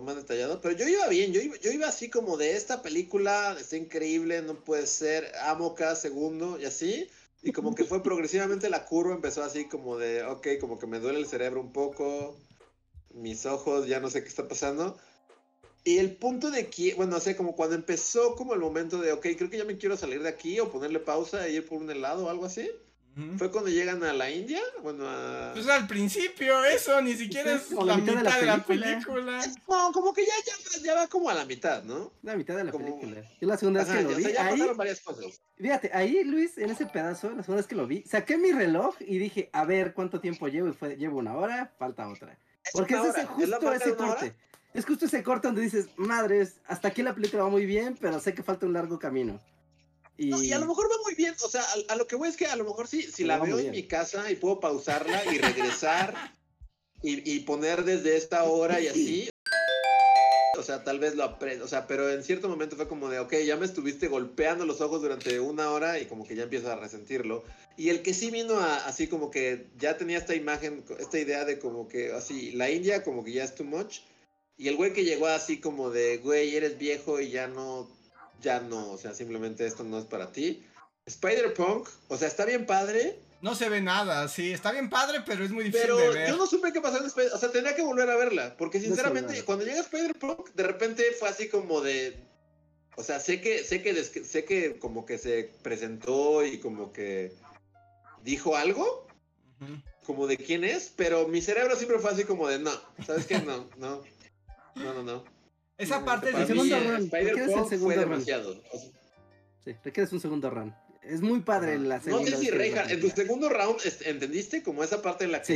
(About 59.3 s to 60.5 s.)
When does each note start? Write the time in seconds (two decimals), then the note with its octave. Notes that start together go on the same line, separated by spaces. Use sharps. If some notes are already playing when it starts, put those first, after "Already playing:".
59.46 G6
59.52 E5 G#6
59.68 C5
59.84 G5
60.00 G5
60.16 E5
60.32 E5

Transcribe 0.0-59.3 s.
más detallado, pero yo iba bien, yo iba, yo iba así como de esta película, está increíble, no puede ser, amo cada segundo y así, y como que fue progresivamente la curva, empezó así como de, ok, como que me duele el cerebro un poco, mis ojos, ya no sé qué está pasando. Y el punto de que, bueno, o sea, como cuando empezó como el momento de, ok, creo que ya me quiero salir de aquí o ponerle pausa e ir por un helado o algo así. Fue cuando llegan a la India, bueno, a... Pues al principio, eso, ni siquiera es la mitad de la película. película. No, como que ya, ya, ya va como a la mitad, ¿no? La mitad de la Como- película. Yo la segunda vez que lo vi, o sea, ya ahí, varias cosas. fíjate, ahí Luis, en ese pedazo, la segunda vez que lo vi, saqué mi reloj y dije, a ver cuánto tiempo llevo, y fue, llevo una hora, falta otra. Es Porque es ese, es justo falta ese una hora. corte. Es justo ese corte donde dices, madres, hasta aquí la película va muy bien, pero sé que falta un largo camino. Y, No, y a lo mejor va muy bien, o sea, a, a lo que voy es que a lo mejor sí, si la veo en mi casa y puedo pausarla y regresar y, y poner desde esta hora y así,